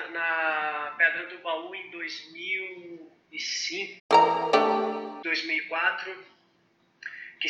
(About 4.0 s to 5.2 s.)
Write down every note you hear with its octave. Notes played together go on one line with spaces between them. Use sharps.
E3 A#4 A#5
A3 D4 G4